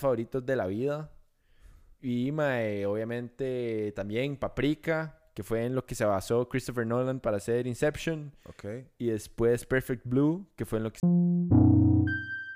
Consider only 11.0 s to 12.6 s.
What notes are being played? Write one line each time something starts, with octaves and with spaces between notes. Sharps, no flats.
F3
F#2 A#2 B3 C#4 D#4
G6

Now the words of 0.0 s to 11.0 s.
favoritos de la vida. Y mae, obviamente también Paprika, que fue en lo que se basó Christopher Nolan para hacer Inception. Y después Perfect Blue, que fue en lo que